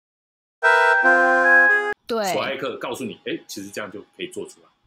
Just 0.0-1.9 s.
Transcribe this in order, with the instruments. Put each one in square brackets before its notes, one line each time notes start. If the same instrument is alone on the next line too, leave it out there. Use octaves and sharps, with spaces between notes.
[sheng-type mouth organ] A#4 B4 E5 [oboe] G5
[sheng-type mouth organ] C4 F4 [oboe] G5
[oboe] G#5
[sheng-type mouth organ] G#4